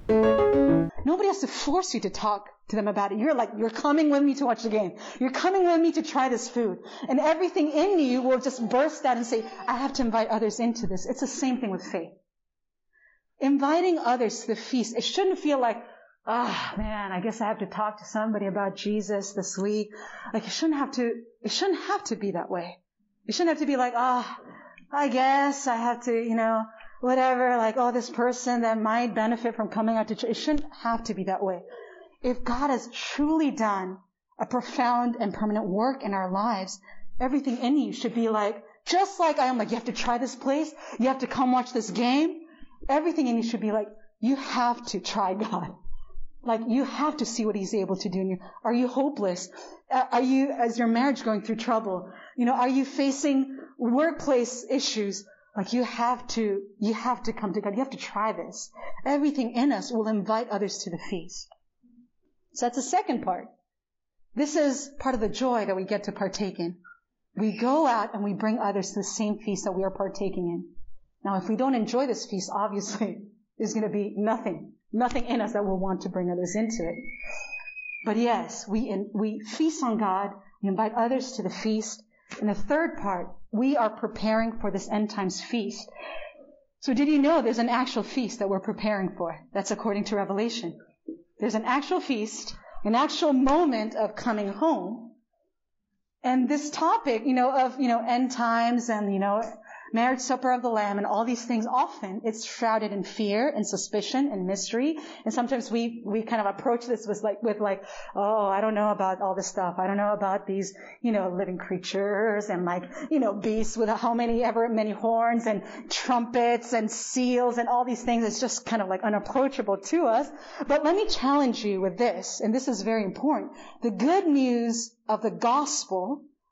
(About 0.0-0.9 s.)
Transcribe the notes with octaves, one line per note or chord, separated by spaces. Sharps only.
A3
C#5
G#4
C#4
E3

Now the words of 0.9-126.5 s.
nobody has to force you to talk to them about it. You're like, you're coming with me to watch the game. You're coming with me to try this food. And everything in you will just burst out and say, I have to invite others into this. It's the same thing with faith. Inviting others to the feast, it shouldn't feel like, ah, oh, man, I guess I have to talk to somebody about Jesus this week. Like it shouldn't have to, it shouldn't have to be that way. It shouldn't have to be like, ah, oh, I guess I have to, you know, whatever, like, oh, this person that might benefit from coming out to church. It shouldn't have to be that way if God has truly done a profound and permanent work in our lives, everything in you should be like, just like I am like, you have to try this place, you have to come watch this game. Everything in you should be like, you have to try God. Like, you have to see what He's able to do in you. Are you hopeless? Uh, are you, as your marriage going through trouble? You know, are you facing workplace issues? Like, you have to, you have to come to God. You have to try this. Everything in us will invite others to the feast. So that's the second part. This is part of the joy that we get to partake in. we go out and we bring others to the same feast that we are partaking in. Now, if we don't enjoy this feast, obviously, there's going to be nothing, nothing in us that will want to bring others into it. But yes, we, in, we feast on God, we invite others to the feast. And the third part, we are preparing for this end times feast. So did you know there's an actual feast that we're preparing for? That's according to Revelation. There's an actual feast, an actual moment of coming home. And this topic, you know, of, you know, end times and, you know, marriage supper of the lamb and all these things often it's shrouded in fear and suspicion and mystery. And sometimes we we kind of approach this with like with like oh i don't know about all this stuff. I don't know about these you know living creatures and like you know beasts with how many ever many horns and trumpets and seals and all these things. It's just kind of like unapproachable to us. But let me challenge you with this and this is very important. The good news of the gospel